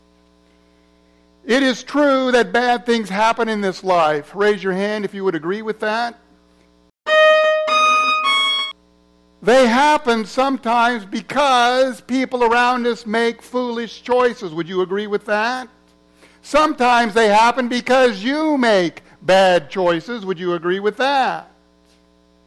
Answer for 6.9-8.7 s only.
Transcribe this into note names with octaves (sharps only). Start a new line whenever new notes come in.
D#5
D#6
C#6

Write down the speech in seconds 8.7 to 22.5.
They happen sometimes because people around us make foolish choices. Would you agree with that? Sometimes they happen because you make bad choices. Would you agree with that?